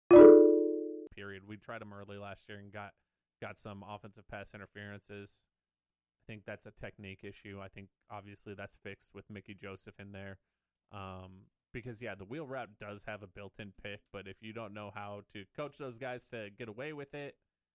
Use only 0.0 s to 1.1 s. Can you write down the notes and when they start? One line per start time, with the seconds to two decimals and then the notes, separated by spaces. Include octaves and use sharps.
0.11 F4
0.13 D5
0.16 D#4
0.19 G#4
0.21 A4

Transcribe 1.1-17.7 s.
Period. We tried them early last year and got got some offensive pass interferences. I think that's a technique issue. I think obviously that's fixed with Mickey Joseph in there. Um, because yeah, the wheel route does have a built-in pick, but if you don't know how to coach those guys to get away with it,